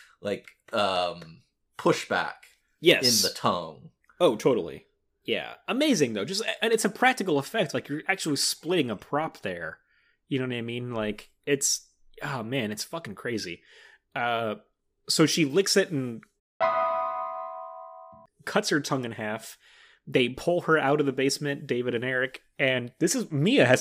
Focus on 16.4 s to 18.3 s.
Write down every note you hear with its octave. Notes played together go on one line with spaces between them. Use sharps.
E5 F#5 B5 C6 D#6